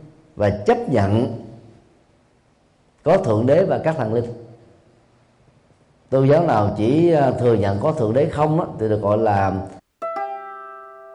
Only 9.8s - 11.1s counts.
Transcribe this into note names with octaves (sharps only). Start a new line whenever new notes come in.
E5
G4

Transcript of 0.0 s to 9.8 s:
và chấp nhận có thượng đế và các thần linh tôn giáo nào chỉ à, thừa nhận có thượng đế không đó, thì được gọi là